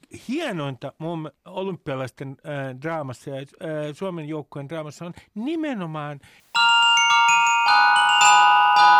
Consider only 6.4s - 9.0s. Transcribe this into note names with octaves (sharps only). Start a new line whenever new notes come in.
A#5 D6 F6 F7
F7
F7
C#7
A#5 D6 F6 C#7
D#7
E7
D#7
G#5 B5 D#6 F#6
F#7
F7
G#5 B5 D#6 F#6 E7
G#5 B5 D#6 F#6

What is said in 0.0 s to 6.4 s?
hienointa mun olympialaisten äh, draamassa ja äh, Suomen joukkojen draamassa on nimenomaan